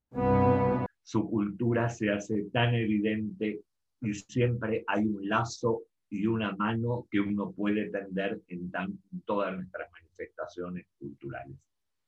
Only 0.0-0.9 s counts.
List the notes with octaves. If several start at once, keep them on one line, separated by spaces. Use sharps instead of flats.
C2 G2 B2 B3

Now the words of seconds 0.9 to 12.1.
su cultura se hace tan evidente y siempre hay un lazo y una mano que uno puede tender en, tan, todas nuestras manifestaciones culturales.